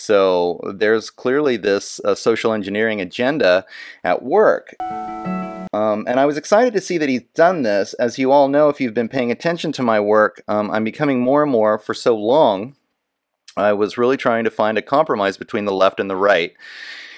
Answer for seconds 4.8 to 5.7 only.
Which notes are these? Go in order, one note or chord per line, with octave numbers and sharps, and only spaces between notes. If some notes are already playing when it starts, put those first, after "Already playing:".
Already playing: E4 F#5
A3
E4
F#3 E5
E4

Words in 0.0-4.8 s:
So there's clearly this uh, social engineering agenda at work.